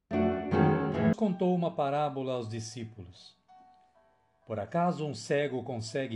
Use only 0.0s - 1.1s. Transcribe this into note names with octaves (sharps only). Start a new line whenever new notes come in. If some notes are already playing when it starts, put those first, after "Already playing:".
A3 D4 F#4
D#3 G#3 C#4 F#4 A4
A2 E3 G#3 C#4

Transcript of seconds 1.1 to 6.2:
contou uma parábola aos discípulos. Por acaso um cego consegue